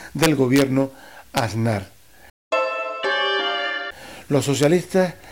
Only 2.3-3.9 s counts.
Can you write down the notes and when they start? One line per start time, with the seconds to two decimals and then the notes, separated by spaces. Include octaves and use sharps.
2.52 A4 C5 E5
3.04 G4 C#5 D5 G#5 G6
3.39 E4 F5